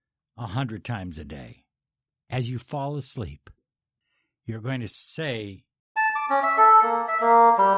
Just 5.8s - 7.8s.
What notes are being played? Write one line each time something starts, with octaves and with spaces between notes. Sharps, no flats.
A5
D6
C#4
E5
A4
A#3
E5
A#3
G3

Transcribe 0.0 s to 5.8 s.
a hundred times a day. As you fall asleep, you're going to say